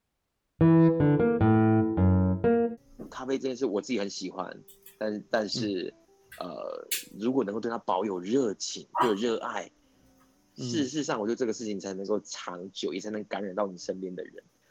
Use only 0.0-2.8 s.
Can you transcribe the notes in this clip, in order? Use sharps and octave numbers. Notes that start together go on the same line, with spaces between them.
E3
D3
A#3
A2
F#2
A#3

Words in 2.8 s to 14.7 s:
咖啡这件事我自己很喜欢，但但是。呃，如果能够对他保有热情、 有热爱，事实上，我觉得这个事情才能够长久，也才能感染到你身边的人